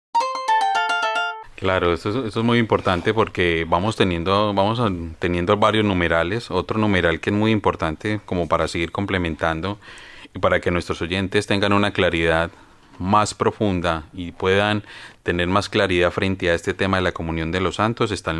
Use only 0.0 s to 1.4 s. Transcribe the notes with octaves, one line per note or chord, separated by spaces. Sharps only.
A#5
C5 C6
C6
A4 A5
G5
A4 F5
F5
A4 E5
F5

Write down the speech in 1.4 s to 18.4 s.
Claro, eso es, muy importante porque vamos teniendo, vamos teniendo varios numerales, otro numeral que es muy importante como para seguir complementando y para que nuestros oyentes tengan una claridad más profunda y puedan tener más claridad frente a este tema de la comunión de los santos está el